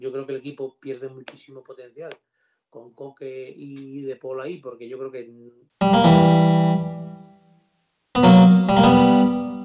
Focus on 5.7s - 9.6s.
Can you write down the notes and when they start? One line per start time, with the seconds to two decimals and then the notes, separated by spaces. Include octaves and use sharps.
5.81 G3
5.93 A#3
6.04 E3 G3
8.15 B3
8.23 F#3 A#3
8.69 G3
8.77 A#3
8.83 G3 B3